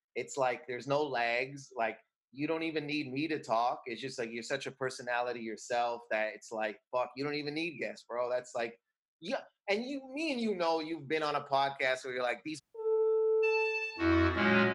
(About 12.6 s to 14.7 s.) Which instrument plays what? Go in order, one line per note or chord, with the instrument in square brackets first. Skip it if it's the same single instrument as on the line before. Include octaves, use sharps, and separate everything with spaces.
[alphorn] A4
[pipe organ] A5
[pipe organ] F2 F#4 [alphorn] E4
[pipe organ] A#2 G#3 C#4 [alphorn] F#3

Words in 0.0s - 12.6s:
it's like there's no lags. Like you don't even need me to talk. It's just like you're such a personality yourself that it's like fuck. You don't even need guests, bro. That's like yeah. And you, me and you know, you've been on a podcast where you're like, these